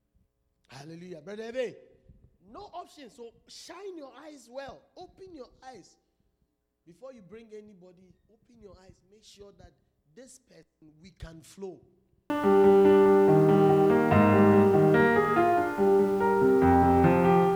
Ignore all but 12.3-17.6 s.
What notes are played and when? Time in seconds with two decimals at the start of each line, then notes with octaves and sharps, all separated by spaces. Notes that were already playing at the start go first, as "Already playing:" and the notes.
Already playing: D4
12.43 G3
12.64 G3
12.85 D4
13.06 G3
13.28 D#3
13.49 G3
13.69 D#3
13.90 A#3
14.11 G#2
14.32 G3
14.52 G3
14.74 D#3
14.94 A#3
15.16 G#4
15.36 F4
15.57 D4
15.78 G3
15.99 G3
16.20 A#4
16.41 C3
16.62 F2
16.82 C3
17.04 F3
17.24 G4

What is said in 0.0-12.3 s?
Hallelujah. Brother no option. So shine your eyes well. Open your eyes. Before you bring anybody, open your eyes. Make sure that this person we can flow